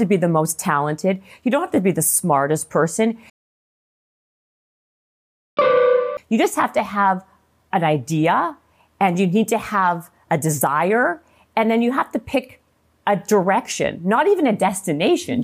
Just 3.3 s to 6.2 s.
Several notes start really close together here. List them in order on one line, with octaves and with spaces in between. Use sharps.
D5 C5 B4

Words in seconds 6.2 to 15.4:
You just have to have an idea and you need to have a desire. And then you have to pick a direction, not even a destination,